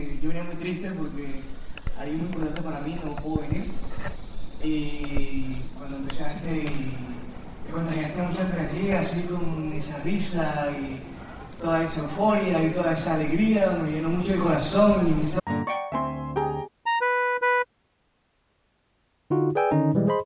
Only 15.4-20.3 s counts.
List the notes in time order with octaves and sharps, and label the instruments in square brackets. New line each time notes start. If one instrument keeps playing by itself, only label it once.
[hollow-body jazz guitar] G2 A#2 D3 [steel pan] A#5
[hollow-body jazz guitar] D5 F#5 G5 [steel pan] C#6
[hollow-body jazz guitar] D2 C4 [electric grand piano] E5 G#5 C6
[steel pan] G4 G#4 [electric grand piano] G5 A#5
[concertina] A#5
B4
B4
[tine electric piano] D3 D#4 F4 F#4
G#4 B4 D5 G5 G#5 E6
D3 D#3 C#4 D#4
B2 E3 G3 G#3
G#4 C5 D#5 B5 C6